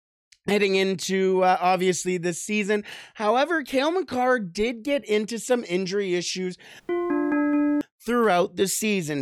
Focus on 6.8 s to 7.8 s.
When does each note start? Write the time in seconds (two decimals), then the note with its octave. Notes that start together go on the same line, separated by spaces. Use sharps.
6.89 F4
7.10 D4
7.32 D4
7.53 D4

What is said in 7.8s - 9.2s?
throughout the season.